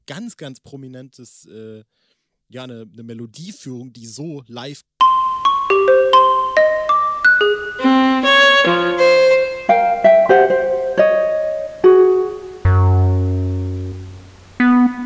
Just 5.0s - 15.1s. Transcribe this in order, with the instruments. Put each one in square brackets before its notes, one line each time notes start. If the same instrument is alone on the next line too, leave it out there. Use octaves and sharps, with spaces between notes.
[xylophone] C6
C#6
G4
C5
C6
D#5
D6
F#6
G#4
[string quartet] C4
C#5
F3
C5
[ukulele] A#4 F5 G5
E5 G5
G4 C5 F#5
C5
C#5 D#5
F#4 G#4
[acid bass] F#2
B3